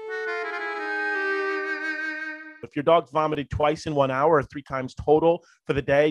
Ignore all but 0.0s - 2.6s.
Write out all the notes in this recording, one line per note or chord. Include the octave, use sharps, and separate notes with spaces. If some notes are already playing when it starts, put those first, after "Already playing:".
Already playing: A4
F#4
F4
E4 G#4
F4
E4
E4
D#4
G4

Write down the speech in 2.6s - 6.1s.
If your dog vomited twice in one hour or three times total for the day,